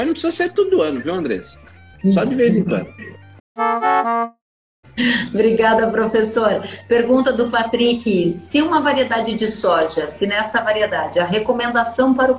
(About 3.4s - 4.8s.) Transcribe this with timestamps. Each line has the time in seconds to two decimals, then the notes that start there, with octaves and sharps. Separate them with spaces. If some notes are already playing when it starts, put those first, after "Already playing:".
3.58 A#3 A4
3.81 C#4 F#4 A4
4.04 A#3 A#4